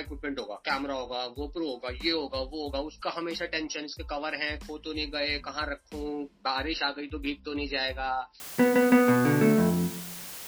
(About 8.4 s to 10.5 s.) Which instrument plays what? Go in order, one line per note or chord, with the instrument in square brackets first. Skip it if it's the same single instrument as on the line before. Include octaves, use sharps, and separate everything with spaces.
[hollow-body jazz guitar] B3
B3
B3
B2
D3
A3
F2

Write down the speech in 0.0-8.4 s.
इक्विपमेंट होगा कैमरा होगा गोप्रो होगा, ये होगा, वो होगा, उसका हमेशा टेंशन इसके कवर हैं, खो तो नहीं गए, कहाँ रखूँ? बारिश आ गई तो भीग तो नहीं जाएगा।